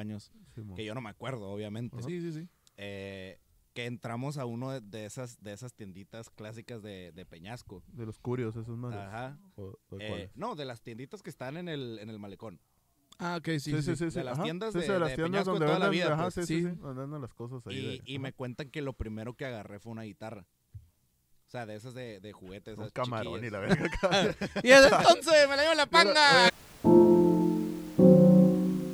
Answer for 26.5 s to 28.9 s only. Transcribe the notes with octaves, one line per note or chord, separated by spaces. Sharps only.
F3 A3 D#4
D#3 F#3 C4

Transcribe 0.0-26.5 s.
años, que yo no me acuerdo, obviamente. Sí, sí, sí. eh, que entramos a uno de- de esas, de esas tienditas clásicas de, de Peñasco. De los curios, esos madres. Ajá. ¿O, o de Eh, no, de las tienditas que están en el, en el malecón. Ah, ok, sí, Sí, sí, sí, sí. de las ajá. tiendas de- sí, de las de tiendas Peñasco donde toda la venden, vida, ajá, pues. sí, sí, Sí. donde las cosas ahí. Y, de- y ajá. me cuentan que lo primero que agarré fue una guitarra. O sea, de esas de, de juguetes. Un esas camarón y la verga. Y desde entonces me la llevo la Y panga.